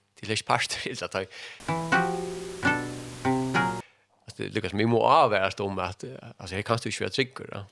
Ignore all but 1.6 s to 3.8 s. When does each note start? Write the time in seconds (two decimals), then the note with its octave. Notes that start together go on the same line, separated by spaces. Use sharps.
1.68 E3
1.92 F3 F#4 G4
2.63 B2 D4 A4
3.25 C3
3.54 A#2 F#3 G#4 A#4